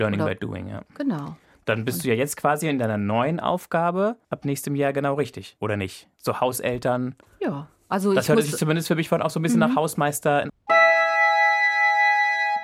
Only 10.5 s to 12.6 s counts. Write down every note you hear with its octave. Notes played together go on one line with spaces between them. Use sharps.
E5 G#5 B6